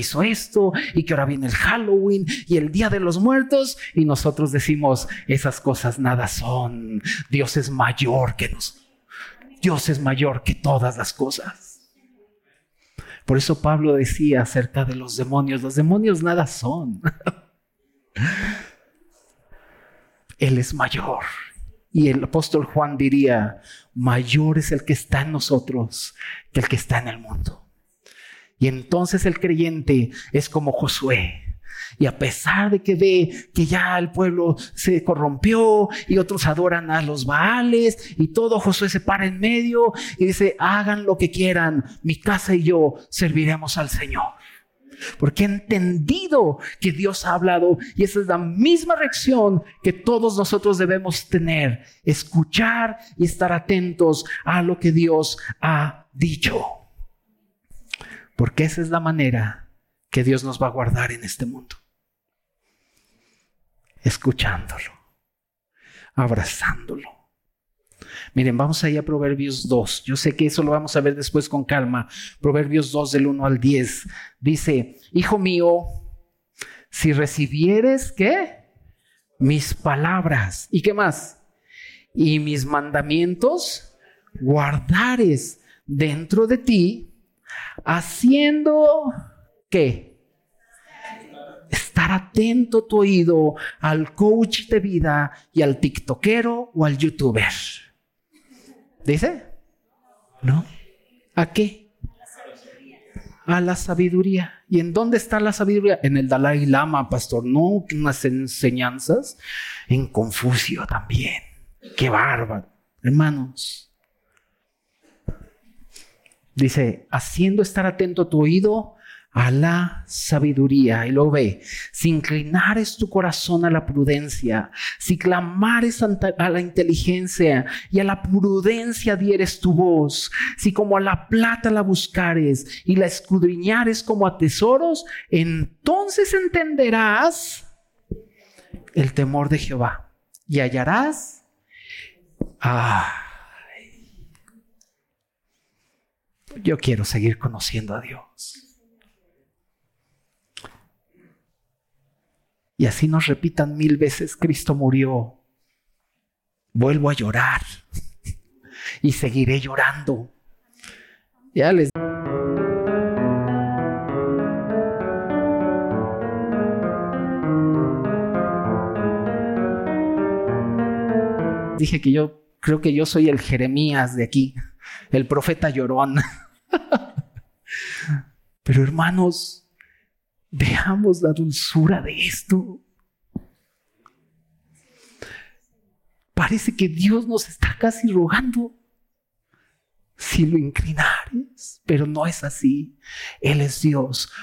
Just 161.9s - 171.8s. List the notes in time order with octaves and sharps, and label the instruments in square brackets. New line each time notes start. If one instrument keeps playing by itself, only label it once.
[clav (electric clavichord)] E3
C#3
G3
G#3
B2
B3
E3
C#3
G#3
A3
F#3
D4
F#3
A2
A#3
G#3
F3
C4
D#3
C3
G#3
F3
A2
G#3
A#3
F#3
D#4
G3
A#2
A#3
A3
E3